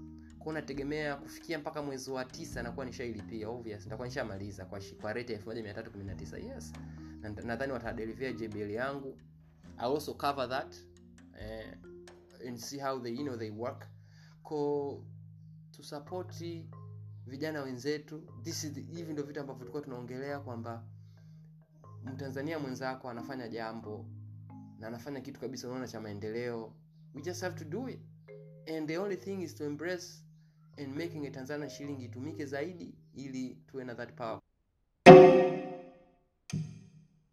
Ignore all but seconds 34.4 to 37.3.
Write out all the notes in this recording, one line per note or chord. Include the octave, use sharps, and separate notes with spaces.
F3 C4 D4 F#4